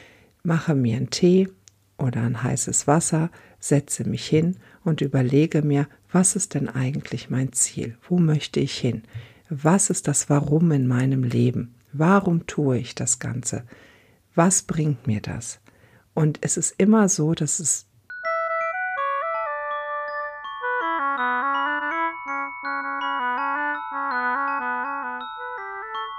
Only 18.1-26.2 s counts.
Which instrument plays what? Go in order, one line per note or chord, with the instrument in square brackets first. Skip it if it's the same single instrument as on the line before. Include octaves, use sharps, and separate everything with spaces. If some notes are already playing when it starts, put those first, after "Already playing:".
Already playing: [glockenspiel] F#6
[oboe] E5 [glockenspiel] B6
[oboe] E5
[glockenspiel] D7
[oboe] F#5
[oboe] C#5 [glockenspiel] D6
[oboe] E5
[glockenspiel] A5
[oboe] D5
[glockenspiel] D6
A6
C#6
[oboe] B4
[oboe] E4 [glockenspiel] C#6
[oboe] C#4
[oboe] B3 [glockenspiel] E6
[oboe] C#4
[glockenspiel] B5
[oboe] D4
D4
[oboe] E4 [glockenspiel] C#7
[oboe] C#4 [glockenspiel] C#7
[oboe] C#4 [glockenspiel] F#6
[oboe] C#4
[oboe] C#4 [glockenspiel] B5
[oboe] B3
[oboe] C#4 [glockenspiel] A5
[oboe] D4
[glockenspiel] E6
[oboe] C#4
[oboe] B3 [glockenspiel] F#6
[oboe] C#4
[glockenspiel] A5
[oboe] B3
[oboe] C#4 [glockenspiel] A5
[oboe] B3
[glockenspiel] E6
[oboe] B4
[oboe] G4 [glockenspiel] B6
[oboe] A4
[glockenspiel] C#6